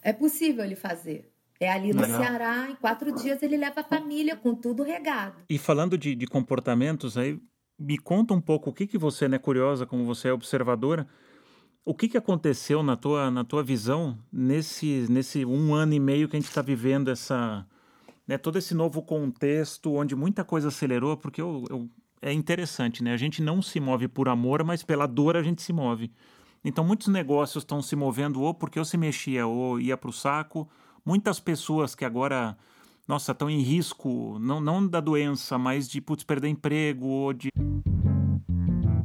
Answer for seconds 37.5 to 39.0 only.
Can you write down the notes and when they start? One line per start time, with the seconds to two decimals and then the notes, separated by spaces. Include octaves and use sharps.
37.56 F#1 A#2 D4
37.86 F#1 E2 G2
38.03 F#2 C#3 G#3 C4
38.49 F2
38.67 F#1 F3 A#3
38.82 F2 A2 D3 E3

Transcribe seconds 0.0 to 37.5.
É possível ele fazer. É ali no Legal. Ceará, em quatro dias ele leva a família com tudo regado. E falando de, de comportamentos, aí me conta um pouco o que, que você, né, curiosa, como você é observadora, o que, que aconteceu na tua, na tua visão nesse, nesse um ano e meio que a gente está vivendo essa, né, todo esse novo contexto onde muita coisa acelerou? Porque eu, eu, é interessante, né? A gente não se move por amor, mas pela dor a gente se move. Então muitos negócios estão se movendo ou porque eu se mexia ou ia para o saco. Muitas pessoas que agora, nossa, estão em risco, não, não da doença, mas de putz, perder emprego ou de